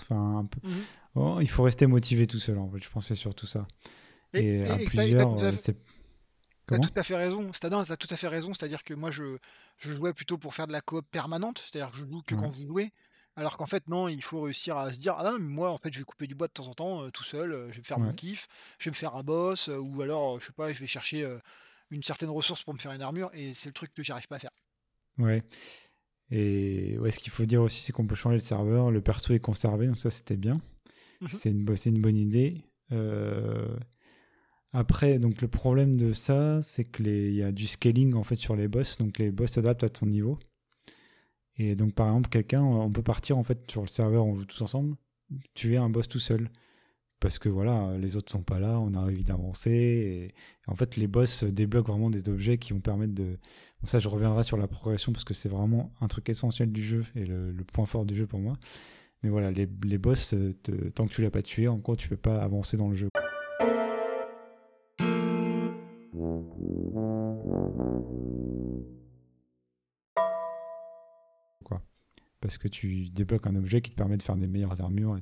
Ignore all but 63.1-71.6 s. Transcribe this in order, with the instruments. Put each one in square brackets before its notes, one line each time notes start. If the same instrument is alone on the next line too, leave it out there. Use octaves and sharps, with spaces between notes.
[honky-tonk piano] D5 F#6
A#3 C4 A4 E5
[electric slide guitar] F3 A3 A#3
[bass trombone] E2
F1
A2
F#1
B1
B1
[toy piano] B4 E5 B5 D6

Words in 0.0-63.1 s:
Enfin, un peu... Oh, il faut rester motivé tout seul, en fait, je c'est surtout ça. Et, Et- à et- plusieurs, euh, c'est. T'as tout à fait raison. Non, T'as tout à fait raison. C'est-à-dire que moi, je, je jouais plutôt pour faire de la coop permanente. C'est-à-dire que je joue que Ouais. quand vous jouez. Alors qu'en fait, non, il faut réussir à se dire Ah non, mais moi, en fait, je vais couper du bois de temps en temps, euh, tout seul. euh, je vais me faire mon kiff. Je vais me faire un boss. euh, ou alors, je sais pas, je vais chercher une certaine ressource pour me faire une armure. Et c'est le truc que j'arrive pas à faire. Ouais. Et ouais, ce qu'il faut dire aussi, c'est qu'on peut changer le serveur. Le perso est conservé, donc ça, c'était bien. Mhm. C'est une, une bonne idée. Euh, Après, donc le problème de ça, c'est que les... y a du scaling en fait sur les boss, donc les boss s'adaptent à ton niveau. Et donc par exemple, quelqu'un, on peut partir en fait sur le serveur, on joue tous ensemble, tuer un boss tout seul. Parce que voilà, les autres sont pas là, on a envie d'avancer. Et... en fait, les boss débloquent vraiment des objets qui vont permettre de. Bon, ça, je reviendrai sur la progression parce que c'est vraiment un truc essentiel du jeu et le, point fort du jeu pour moi. Mais voilà, les, boss, tant que tu l'as pas tué, en gros, tu peux pas avancer dans le jeu,